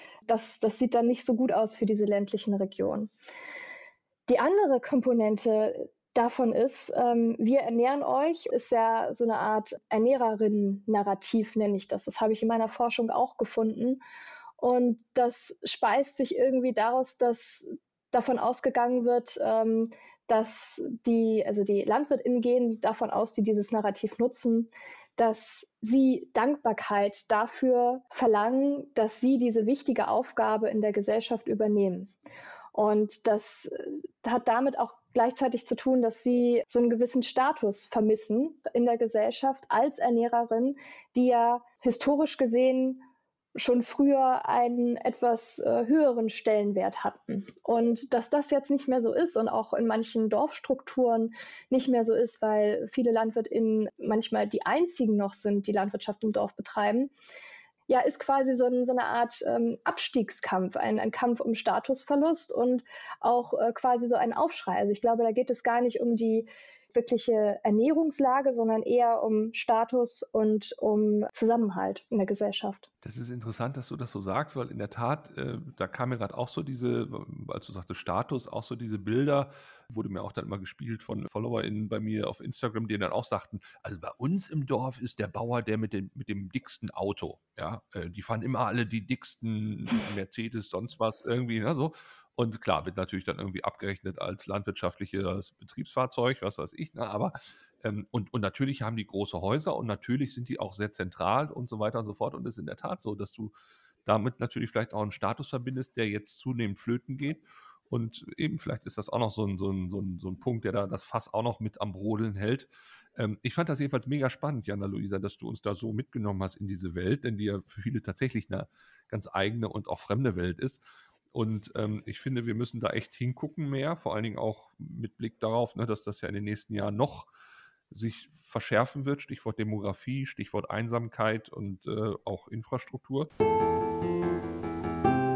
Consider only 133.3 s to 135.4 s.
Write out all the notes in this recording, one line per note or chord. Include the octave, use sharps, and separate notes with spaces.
E2 A4
E2
E2
F3
E2
E2
E2
E2
C3 G4